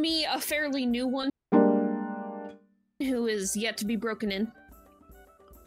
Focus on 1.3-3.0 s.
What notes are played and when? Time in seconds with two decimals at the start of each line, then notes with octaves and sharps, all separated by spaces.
1.52 G3 G#3 A#3 D4